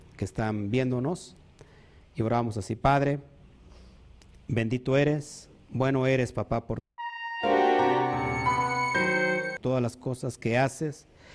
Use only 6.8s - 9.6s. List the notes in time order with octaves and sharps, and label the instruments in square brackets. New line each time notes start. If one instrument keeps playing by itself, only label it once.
[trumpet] A#5
[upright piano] A#3 [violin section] D4 F#4 G4 [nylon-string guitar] A#4 C5 F5
[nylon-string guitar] C3 [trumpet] D5 [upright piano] A#5
[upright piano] D#1 [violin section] C#7
[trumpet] B3 [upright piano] B5
[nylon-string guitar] D#3 F#3 [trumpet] C5 [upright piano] G6